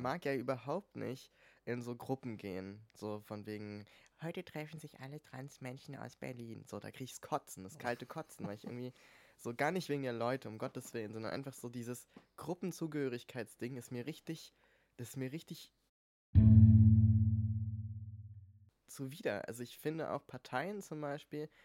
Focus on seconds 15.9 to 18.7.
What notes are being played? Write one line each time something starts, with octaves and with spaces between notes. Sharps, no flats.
F#2 A2 A3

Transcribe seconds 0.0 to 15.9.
mag ja überhaupt nicht in so Gruppen gehen. So von wegen, heute treffen sich alle Transmenschen aus Berlin. So, da krieg ich's Kotzen, das kalte Kotzen, weil ich irgendwie so gar nicht wegen der Leute, um Gottes Willen, sondern einfach so dieses Gruppenzugehörigkeitsding ist mir richtig, das ist mir richtig